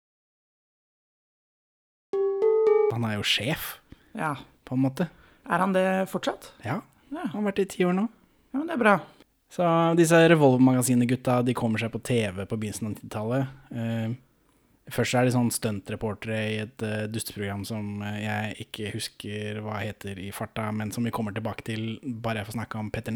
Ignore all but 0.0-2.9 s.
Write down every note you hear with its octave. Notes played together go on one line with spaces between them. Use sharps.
G4
A4
G#4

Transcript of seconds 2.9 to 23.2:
Han er jo sjef, Ja. på en måte. Er han det fortsatt? Ja, Ja. han har vært det i ti år nå. Ja, men det er bra. Så disse Revolver-magasinet-gutta de kommer seg på TV på begynnelsen av 90-tallet. Først er de sånn stuntreportere i et uh, dusteprogram som eh, jeg ikke husker hva heter i farta, men som vi kommer tilbake til bare jeg får snakke om Petter